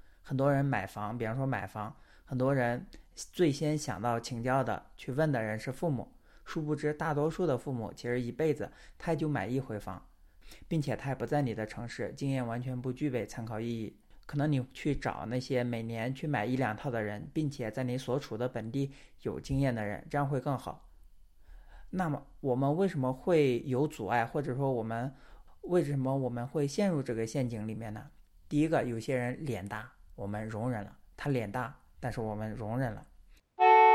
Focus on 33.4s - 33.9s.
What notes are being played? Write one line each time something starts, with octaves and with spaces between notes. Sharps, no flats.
F#4 A4